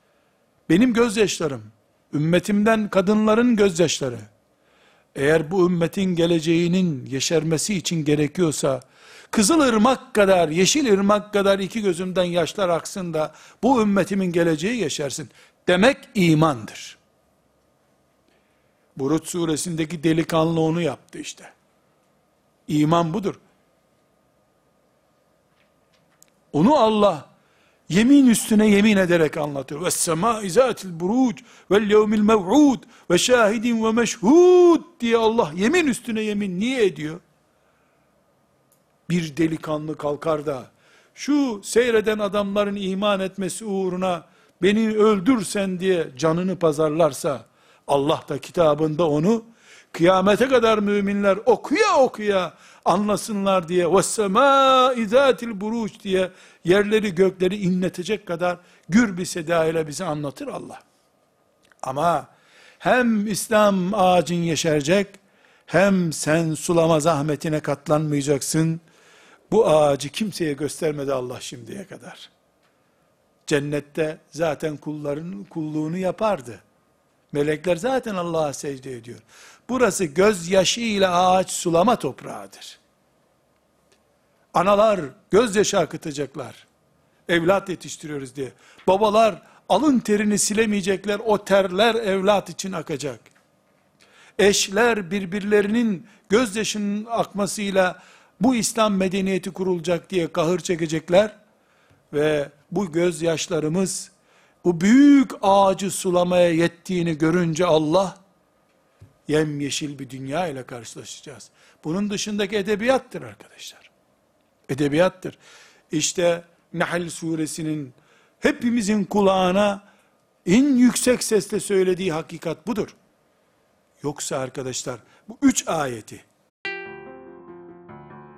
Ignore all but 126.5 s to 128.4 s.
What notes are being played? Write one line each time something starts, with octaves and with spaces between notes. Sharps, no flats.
F3 G4
D2
C4
F3
F3
F3
D2
D2